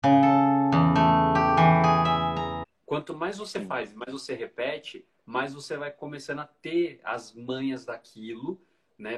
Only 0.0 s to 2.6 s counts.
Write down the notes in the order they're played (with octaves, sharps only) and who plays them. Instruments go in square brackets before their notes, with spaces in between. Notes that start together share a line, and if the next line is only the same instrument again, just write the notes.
[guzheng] C#3
A4
E2
A3
G4
E3
G#4
E5
A#5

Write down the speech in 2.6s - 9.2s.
Quanto mais você faz, mais você repete, mais você vai começando a ter as manhas daquilo, né?